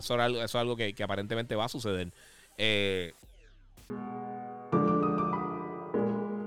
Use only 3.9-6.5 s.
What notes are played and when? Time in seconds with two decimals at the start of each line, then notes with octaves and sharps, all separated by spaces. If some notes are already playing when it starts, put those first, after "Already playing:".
Already playing: B2 G#3
4.72 D3 F3 G#3 D6
4.88 D6
5.03 D#6
5.18 D6
5.33 B5
5.94 A#2 G#3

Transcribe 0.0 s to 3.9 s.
Eso, es algo que, aparentemente va a suceder. Eh,